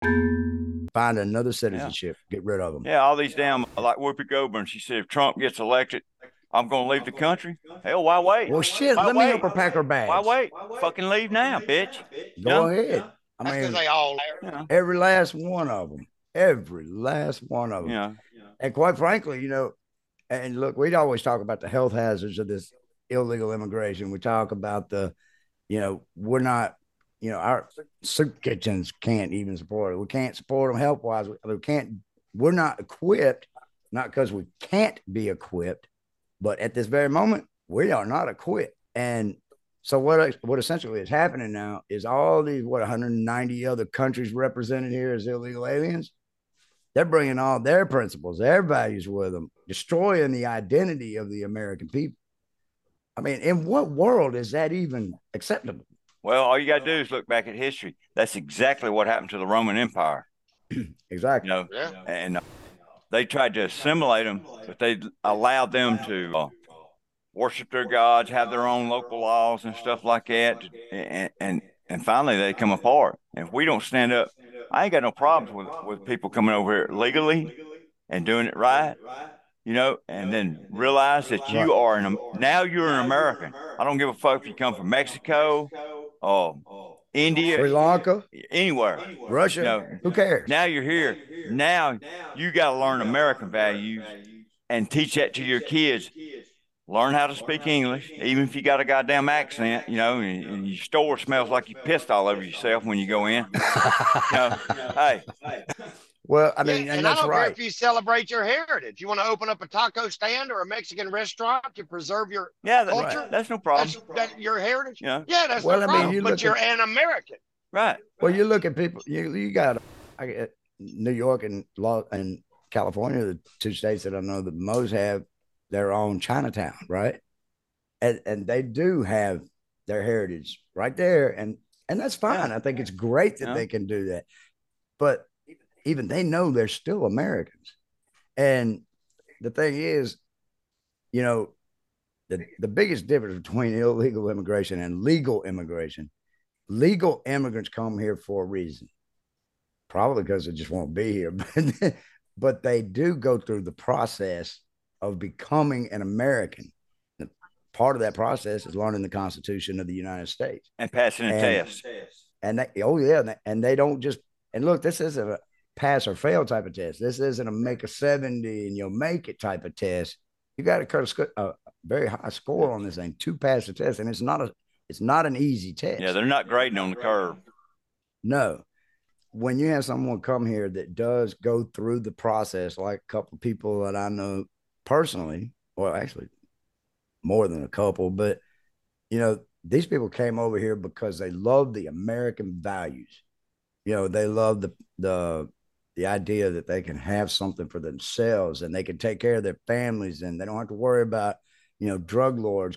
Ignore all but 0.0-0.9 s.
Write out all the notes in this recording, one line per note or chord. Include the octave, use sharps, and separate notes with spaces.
F2 A#3 B3 G#4 G6 A6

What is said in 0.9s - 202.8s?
find another citizenship, yeah. get rid of them. Yeah, all these damn like Whoopi Goldberg. She said if Trump gets elected, I'm going to leave the country. Hell, why wait? Well, shit, why let wait? me help her pack her bags. Why wait? Fucking leave now, bitch. Go ahead. I That's mean, they all. every last one of them. Every last one of them. Yeah. And quite frankly, you know, and look, we'd always talk about the health hazards of this illegal immigration. We talk about the, you know, we're not, you know, our soup kitchens can't even support it. We can't support them health wise. We, we can't, we're not equipped, not because we can't be equipped, but at this very moment, we are not equipped. And so what what essentially is happening now is all these what 190 other countries represented here as illegal aliens. They're bringing all their principles, their values with them, destroying the identity of the American people. I mean, in what world is that even acceptable? Well, all you got to do is look back at history. That's exactly what happened to the Roman Empire. exactly. You know, Yeah. and uh, they tried to assimilate them, but they allowed them to uh, worship their gods, have their own local laws and stuff like that, and and, and finally they come apart. And if we don't stand up, I ain't got no problems with with people coming over here legally and doing it right, you know, and then realize that you are an now you're an American. I don't give a fuck if you come from Mexico, or India, Sri Lanka, anywhere. Russia. No. Who cares? Now you're here. Now you got to learn American values and teach that to your kids. Learn how to speak English, even if you got a goddamn accent, you know, and, and your store smells like you pissed all over yourself when you go in. you know, hey, Well, I mean, Yeah, and, and I don't care if you celebrate your heritage. You want to open up a taco stand or a Mexican restaurant to preserve your yeah, that, Culture? that's no problem. that's, that your heritage. Yeah. Yeah, that's Well, no I mean, problem. you but you're at- an American. Right. Well, you look at people. You you got I New York and law and California, the two states that I know that most have their own Chinatown, right? And and they do have their heritage right there, and and that's fine. I think it's great that Yeah. they can do that, but even they know they're still Americans. And the thing is, you know, the the biggest difference between illegal immigration and legal immigration legal immigrants come here for a reason. Probably because they just won't be here, but, but they do go through the process of becoming an American. Part of that process is learning the Constitution of the United States. And passing a And- test. And they, oh yeah, and they, and they don't just and look, this isn't a pass or fail type of test. This isn't a make a seventy and you'll make it type of test. You got to cut a, a very high score on this thing to pass the test, and it's not a it's not an easy test. Yeah, they're not grading on the curve. No. When you have someone come here that does go through the process, like a couple of people that I know personally, well, actually more than a couple, but you know, these people came over here because they love the American values. You know, they love the the the idea that they can have something for themselves and they can take care of their families and they don't have to worry about, you know, drug lords